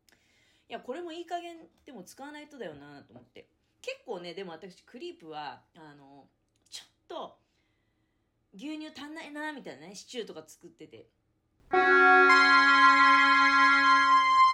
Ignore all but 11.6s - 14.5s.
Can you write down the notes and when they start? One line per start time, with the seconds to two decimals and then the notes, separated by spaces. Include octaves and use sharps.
11.73 C#4 F#4
12.29 C6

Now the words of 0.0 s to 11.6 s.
いやこれもいい加減でも使わないとだよなと思って。結構ねでも私クリープはあのちょっと牛乳足んないなみたいなねシチューとか作ってて。